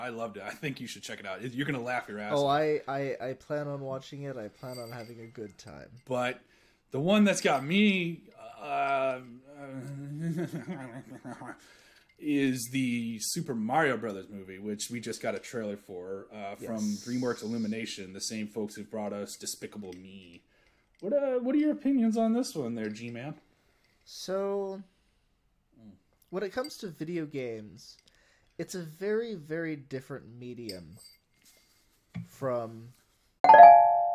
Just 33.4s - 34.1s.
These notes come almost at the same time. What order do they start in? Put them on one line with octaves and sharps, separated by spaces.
F#5 A5 D5 F5 G#5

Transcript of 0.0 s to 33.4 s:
I loved it. I think you should check it out. You're going to laugh your ass. Oh, off. I, I I plan on watching it. I plan on having a good time. but the one that's got me uh, is the Super Mario Brothers movie, which we just got a trailer for uh, from Yes. DreamWorks Illumination, the same folks who brought us Despicable Me. What uh, what are your opinions on this one, there, G Man? So, when it comes to video games, it's a very, very different medium from